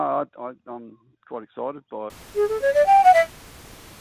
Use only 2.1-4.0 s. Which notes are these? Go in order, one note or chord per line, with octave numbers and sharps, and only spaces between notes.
G#4
A4
C#5
D5
G5
F#5
E5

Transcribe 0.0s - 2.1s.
I, I, I'm quite excited by